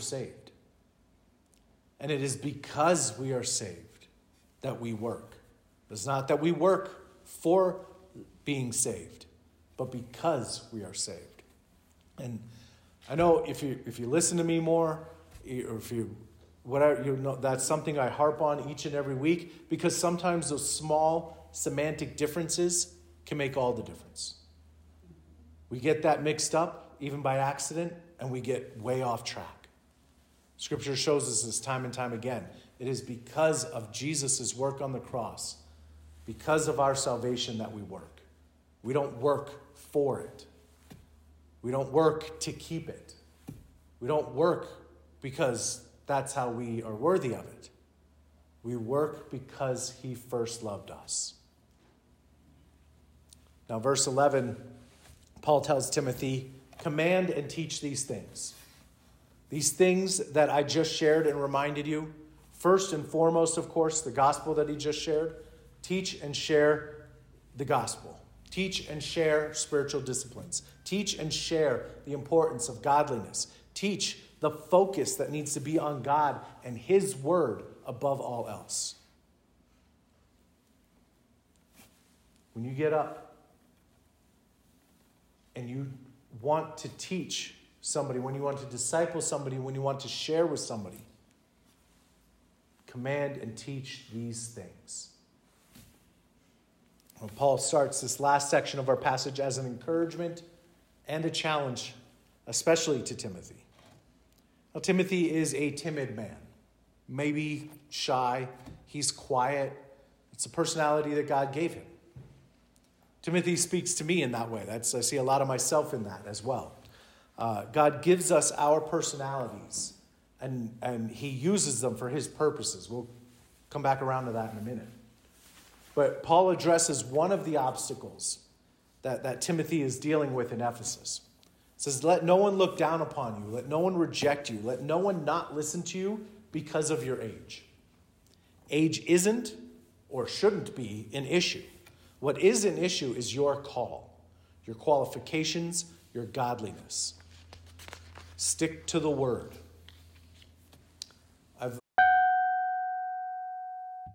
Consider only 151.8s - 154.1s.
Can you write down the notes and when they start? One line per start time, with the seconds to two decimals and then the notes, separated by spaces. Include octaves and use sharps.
151.98 F#5 G6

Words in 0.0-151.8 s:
saved. And it is because we are saved that we work. It's not that we work for being saved, but because we are saved. And I know if you if you listen to me more, or if you whatever you know, that's something I harp on each and every week because sometimes those small semantic differences can make all the difference. We get that mixed up even by accident, and we get way off track. Scripture shows us this time and time again. It is because of Jesus' work on the cross, because of our salvation, that we work. We don't work for it. We don't work to keep it. We don't work because that's how we are worthy of it. We work because he first loved us. Now, verse 11, Paul tells Timothy, Command and teach these things. These things that I just shared and reminded you, first and foremost, of course, the gospel that he just shared, teach and share the gospel. Teach and share spiritual disciplines. Teach and share the importance of godliness. Teach the focus that needs to be on God and His Word above all else. When you get up and you want to teach somebody, when you want to disciple somebody, when you want to share with somebody, command and teach these things. Well, Paul starts this last section of our passage as an encouragement and a challenge, especially to Timothy. Now, Timothy is a timid man, maybe shy, he's quiet. It's a personality that God gave him. Timothy speaks to me in that way. That's, I see a lot of myself in that as well. Uh, God gives us our personalities, and, and he uses them for his purposes. We'll come back around to that in a minute. But Paul addresses one of the obstacles that, that Timothy is dealing with in Ephesus. It says, Let no one look down upon you, let no one reject you, let no one not listen to you because of your age. Age isn't or shouldn't be an issue. What is an issue is your call, your qualifications, your godliness. Stick to the word. I've,